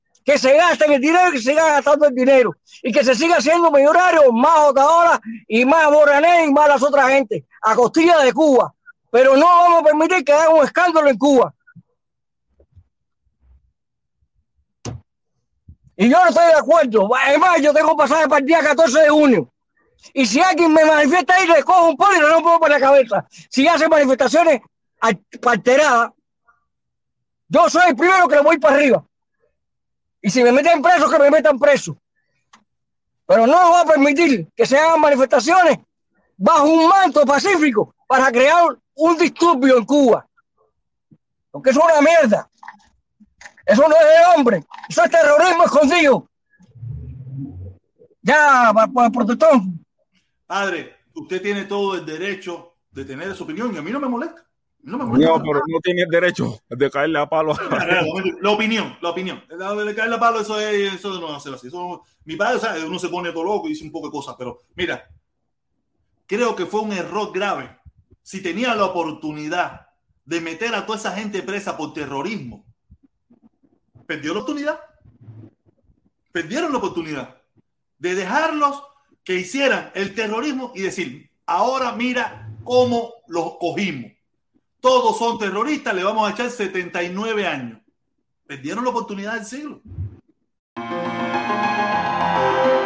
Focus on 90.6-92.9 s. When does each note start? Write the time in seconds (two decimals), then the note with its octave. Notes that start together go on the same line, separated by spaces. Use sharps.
90.77 A#2
90.91 F3
91.05 A#2
91.19 A#2
91.34 A#2 G#5
91.49 G#3
91.63 A#2 G#5
91.78 G#3
91.92 F2
92.06 F2
92.21 F2
92.35 C3
92.50 F3
92.64 C4